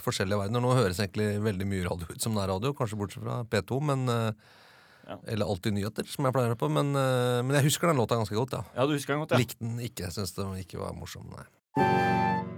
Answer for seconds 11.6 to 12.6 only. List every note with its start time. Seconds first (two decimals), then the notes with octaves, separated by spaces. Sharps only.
11.77 F#2 A#2 C#3 E3 F#3 G5 A5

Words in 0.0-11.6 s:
forskjellige verdener. Nå høres egentlig veldig mye radio ut som nærradio, kanskje bortsett fra P2, men eh, Ja. Eller Alltid nyheter, som jeg pleier å på. Men, eh, men jeg husker den låta ganske godt, ja. Ja, du husker den godt, ja? Likte den ikke. Jeg syns den ikke var morsom, nei.